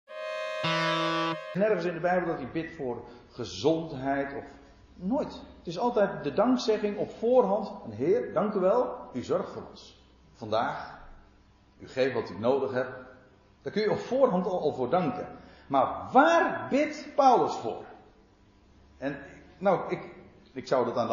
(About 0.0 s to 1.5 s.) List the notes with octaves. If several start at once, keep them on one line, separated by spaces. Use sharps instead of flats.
C5 C#5 D#5
E3